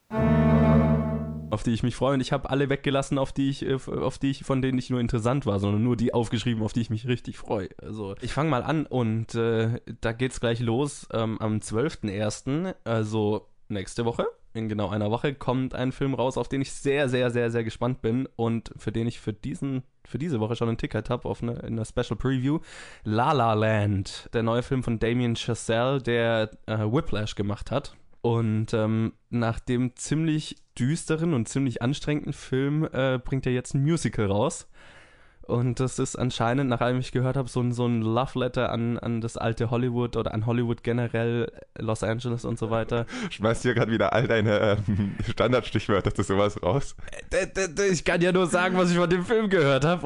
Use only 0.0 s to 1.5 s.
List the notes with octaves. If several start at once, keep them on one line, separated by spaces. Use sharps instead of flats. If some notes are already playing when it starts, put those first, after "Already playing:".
D#2 A3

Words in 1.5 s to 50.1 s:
auf die ich mich freue und ich habe alle weggelassen, auf die ich, auf die ich, von denen ich nur interessant war, sondern nur die aufgeschrieben, auf die ich mich richtig freue. Also ich fange mal an und äh, da geht's gleich los. Ähm, am 12.01., also nächste Woche, in genau einer Woche, kommt ein Film raus, auf den ich sehr, sehr, sehr, sehr gespannt bin und für den ich für diesen, für diese Woche schon ein Ticket habe auf eine, in einer Special Preview. La La Land, der neue Film von Damien Chazelle, der äh, Whiplash gemacht hat. Und ähm, nach dem ziemlich düsteren und ziemlich anstrengenden Film äh, bringt er jetzt ein Musical raus. Und das ist anscheinend, nach allem ich gehört habe, so ein, so ein Love Letter an, an das alte Hollywood oder an Hollywood generell, Los Angeles und so weiter. Schmeißt dir gerade wieder all deine ähm, Standardstichwörter zu sowas raus. D- Ich kann ja nur sagen, was ich von dem Film gehört habe.